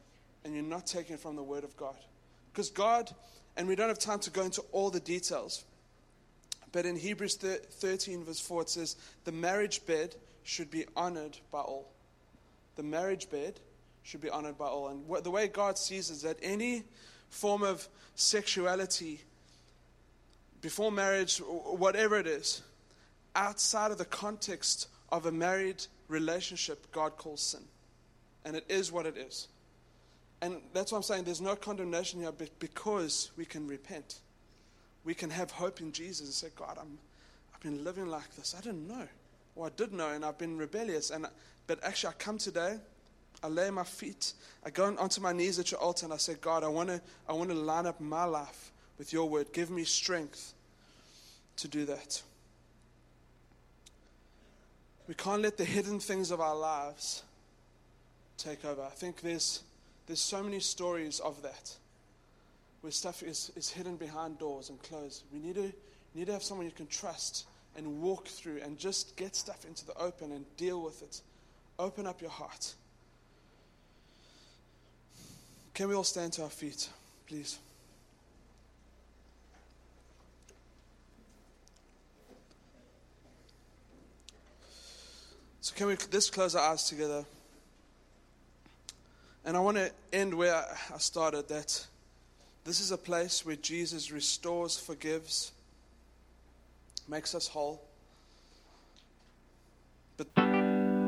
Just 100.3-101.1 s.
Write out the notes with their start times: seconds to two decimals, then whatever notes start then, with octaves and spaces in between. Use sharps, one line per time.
100.37 G3 B3 D4 F#4 A4
100.54 G4